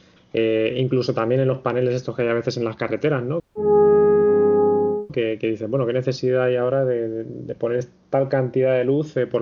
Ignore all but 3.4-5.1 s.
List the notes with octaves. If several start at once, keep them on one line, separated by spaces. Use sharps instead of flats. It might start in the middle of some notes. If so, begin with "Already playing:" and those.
F2 D#3 G#3 B3 G#4
G2 F3 C4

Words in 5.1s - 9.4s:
Que, dicen, bueno, ¿qué necesidad hay ahora de, poner tal cantidad de luz eh, por